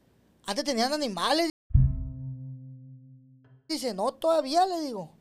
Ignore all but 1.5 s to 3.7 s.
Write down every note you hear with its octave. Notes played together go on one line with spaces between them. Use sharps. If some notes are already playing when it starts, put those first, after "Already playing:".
C3